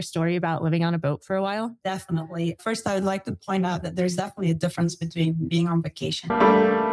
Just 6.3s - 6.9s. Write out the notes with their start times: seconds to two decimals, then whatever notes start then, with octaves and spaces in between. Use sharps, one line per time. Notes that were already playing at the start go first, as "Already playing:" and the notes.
Already playing: G3 A3 A#3
6.40 G3 A3